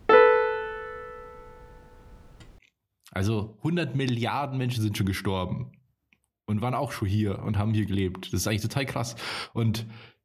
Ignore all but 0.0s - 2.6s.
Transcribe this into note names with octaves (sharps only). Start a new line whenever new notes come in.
A4 B4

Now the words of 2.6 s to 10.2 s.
Also 100 Milliarden Menschen sind schon gestorben und waren auch schon hier und haben hier gelebt. Das ist eigentlich total krass. Und